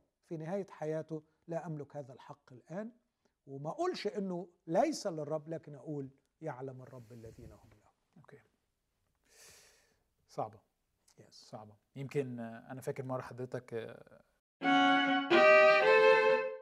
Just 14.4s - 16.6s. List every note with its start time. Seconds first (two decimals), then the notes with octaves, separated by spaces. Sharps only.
14.63 C#4 F#5
15.30 G4 D#5
15.83 A4 C5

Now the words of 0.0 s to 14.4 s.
في نهاية حياته لا أملك هذا الحق الآن. وما أقولش إنه ليس للرب لكن أقول يعلم الرب الذين هم له. أوكي. صعبة. Yes. صعبة. يمكن أنا فاكر مرة حضرتك آه،